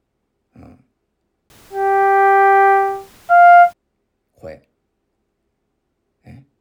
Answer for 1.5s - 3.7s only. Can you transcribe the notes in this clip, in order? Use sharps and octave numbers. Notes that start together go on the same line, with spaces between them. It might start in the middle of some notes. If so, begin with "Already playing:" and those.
G4
F5